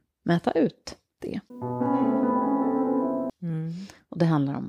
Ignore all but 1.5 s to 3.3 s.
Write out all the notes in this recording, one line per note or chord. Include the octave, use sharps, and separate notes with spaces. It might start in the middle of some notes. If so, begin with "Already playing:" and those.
Already playing: B3
B2
B3 C#4
C4
A3 B3
C4
A3 B3
C4
B3 C#4
C4
B3 A4
C4
B3 C#4
E4